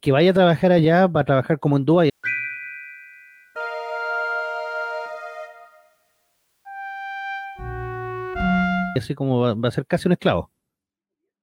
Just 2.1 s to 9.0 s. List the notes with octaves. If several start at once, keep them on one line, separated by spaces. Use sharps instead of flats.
F#6 G6 B6 D7 D#7
A#4 D#5 F5 F6
G5
A#1 F#4
F#3 G3 F5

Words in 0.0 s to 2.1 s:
que vaya a trabajar allá va a trabajar como en Dubái,